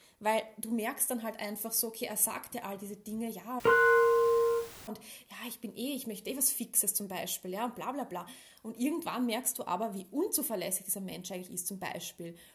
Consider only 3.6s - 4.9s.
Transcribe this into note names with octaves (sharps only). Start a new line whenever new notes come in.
A#4 C6 F#6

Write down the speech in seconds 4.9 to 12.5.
und ja, ich bin eh, ich möchte eh was Fixes zum Beispiel, ja, und bla bla bla. Und irgendwann merkst du aber, wie unzuverlässig dieser Mensch eigentlich ist zum Beispiel.